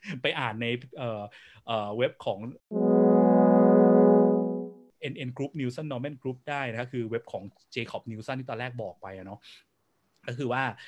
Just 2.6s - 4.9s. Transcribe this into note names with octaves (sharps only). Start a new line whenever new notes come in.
F#3 G#3 B3 G#4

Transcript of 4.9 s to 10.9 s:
NN Group Nielsen Norman Group ได้นะครับคือเว็บของ Jakob Nielsen ที่ตอนแรกบอกไปเนาะ ก็คือว่า